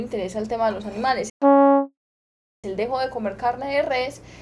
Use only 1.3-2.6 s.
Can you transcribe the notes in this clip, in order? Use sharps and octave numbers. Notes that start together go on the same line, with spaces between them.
C#4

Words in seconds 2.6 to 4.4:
Él dejó de comer carne de res